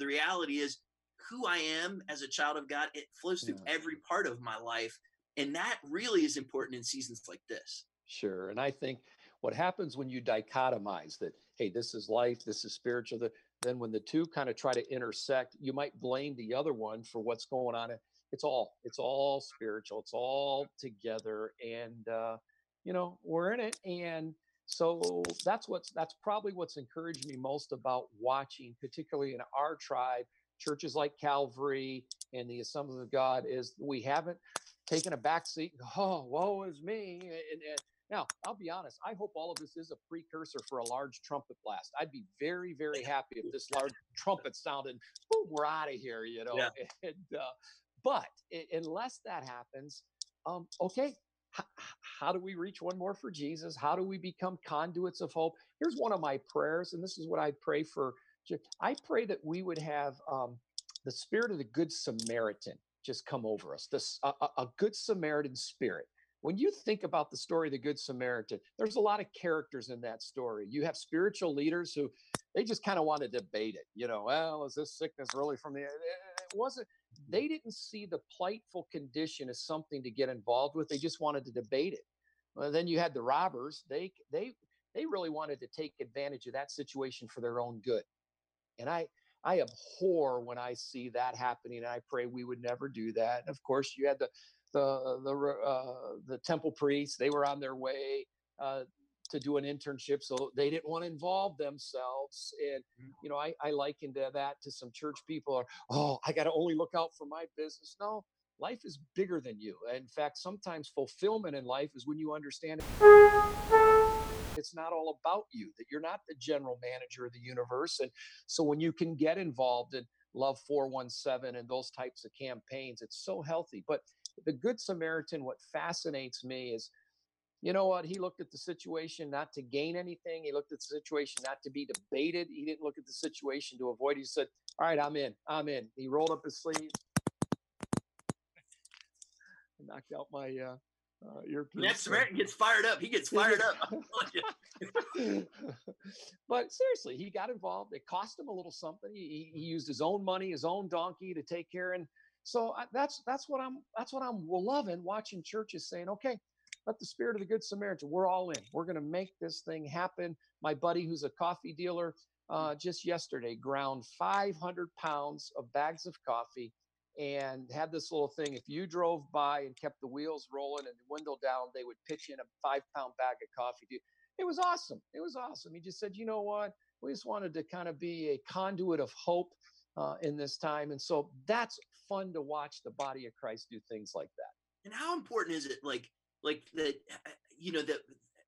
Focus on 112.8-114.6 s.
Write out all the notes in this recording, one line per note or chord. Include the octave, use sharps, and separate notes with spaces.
G#4
A4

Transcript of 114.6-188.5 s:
it's not all about you that you're not the general manager of the universe and so when you can get involved in love 417 and those types of campaigns it's so healthy but the Good Samaritan, what fascinates me is, you know what? He looked at the situation not to gain anything. He looked at the situation not to be debated. He didn't look at the situation to avoid. He said, All right, I'm in. I'm in. He rolled up his sleeve. knocked out my uh, uh, earpiece. Next Samaritan gets fired up. He gets fired up. but seriously, he got involved. It cost him a little something. He, he used his own money, his own donkey to take care. And so I, that's that's what I'm that's what I'm loving watching churches saying, okay, let the spirit of the good Samaritan. We're all in. We're going to make this thing happen. My buddy, who's a coffee dealer, uh, just yesterday ground 500 pounds of bags of coffee and had this little thing. If you drove by and kept the wheels rolling and the window down, they would pitch in a five pound bag of coffee. It was awesome. It was awesome. He just said, you know what? We just wanted to kind of be a conduit of hope uh, in this time. And so that's fun to watch the body of Christ do things like that. And how important is it, like, like that, uh, you know, that